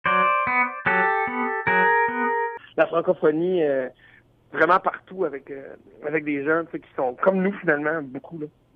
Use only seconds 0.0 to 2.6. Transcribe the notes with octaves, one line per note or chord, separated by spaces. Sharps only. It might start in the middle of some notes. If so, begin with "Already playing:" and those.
F#3 C5 D5
B3
F#3 G4 A4
B3
F#3 G#4 A#4
B3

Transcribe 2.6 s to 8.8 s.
la francophonie euh, vraiment partout avec euh, avec des gens qui sont comme nous finalement beaucoup là.